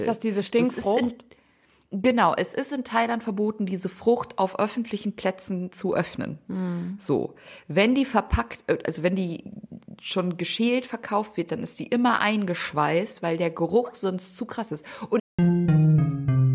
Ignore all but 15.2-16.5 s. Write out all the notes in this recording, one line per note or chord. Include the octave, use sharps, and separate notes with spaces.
F3
D#3
C#3
C3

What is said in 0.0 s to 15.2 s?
Ist das diese Stinkfrucht? Genau, es ist in Thailand verboten, diese Frucht auf öffentlichen Plätzen zu öffnen. Mhm. So, wenn die verpackt, äh, also wenn die schon geschält verkauft wird, dann ist die immer eingeschweißt, weil der Geruch sonst zu krass ist. Und